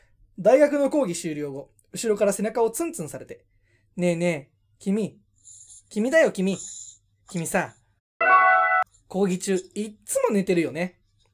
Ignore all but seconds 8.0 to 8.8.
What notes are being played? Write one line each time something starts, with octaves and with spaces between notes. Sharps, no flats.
E5 F#5 C#6